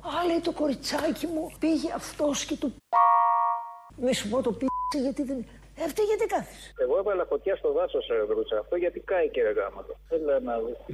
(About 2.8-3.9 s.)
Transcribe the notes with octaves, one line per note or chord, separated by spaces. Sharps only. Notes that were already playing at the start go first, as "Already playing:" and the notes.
F5 A#5 B5 C#6 D6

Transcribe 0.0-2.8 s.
Α, λέει το κοριτσάκι μου, πήγε αυτός και του.